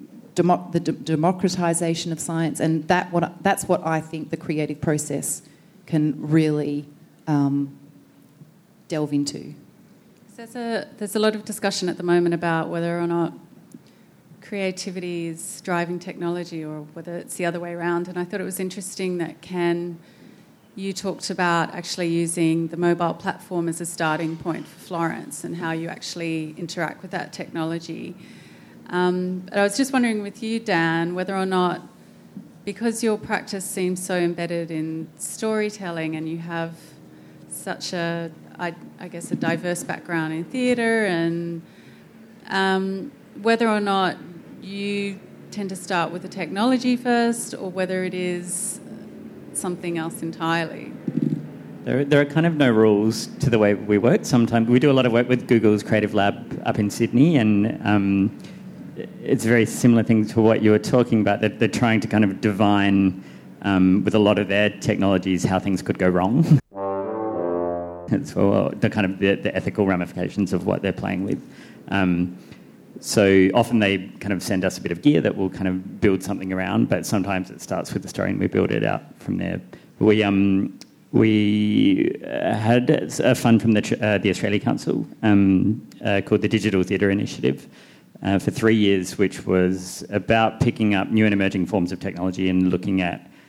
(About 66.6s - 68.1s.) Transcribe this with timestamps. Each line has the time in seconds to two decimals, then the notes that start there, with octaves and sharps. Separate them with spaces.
66.74 G2
67.03 A2
67.32 F2